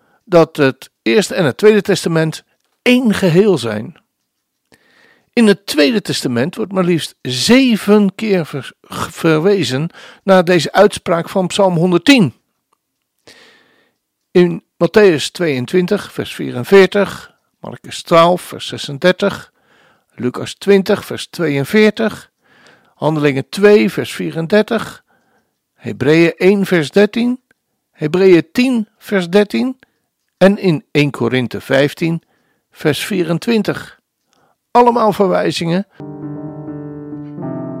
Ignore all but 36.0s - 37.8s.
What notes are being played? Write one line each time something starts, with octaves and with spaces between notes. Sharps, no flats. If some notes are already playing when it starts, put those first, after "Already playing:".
Already playing: D3 D#3 G3
D3
D#3
D3
D3
D3
F3
C3 D#3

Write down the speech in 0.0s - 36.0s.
dat het Eerste en het Tweede Testament één geheel zijn. In het Tweede Testament wordt maar liefst zeven keer verwezen naar deze uitspraak van Psalm 110. In Matthäus 22, vers 44, Marcus 12, vers 36, Lucas 20, vers 42, Handelingen 2, vers 34, Hebreeën 1, vers 13, Hebreeën 10, vers 13 en in 1 Korinthe 15, vers 24. Allemaal verwijzingen